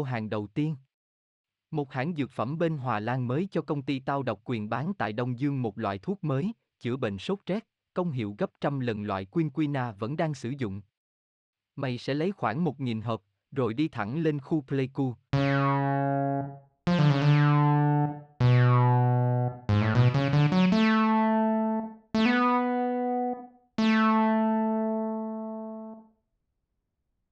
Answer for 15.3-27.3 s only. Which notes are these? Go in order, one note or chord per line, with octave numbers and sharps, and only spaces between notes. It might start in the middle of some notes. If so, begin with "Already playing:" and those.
C#3
F3
D3
C#3
D3
B2
G#2
A2
B2
C#3
D3
F#3
A3
A3
B3
A3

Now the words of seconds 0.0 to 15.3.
hàng đầu tiên. Một hãng dược phẩm bên Hòa Lan mới cho công ty tao độc quyền bán tại Đông Dương một loại thuốc mới, chữa bệnh sốt rét, công hiệu gấp trăm lần loại quinquina vẫn đang sử dụng. Mày sẽ lấy khoảng một nghìn hộp, rồi đi thẳng lên khu Pleiku,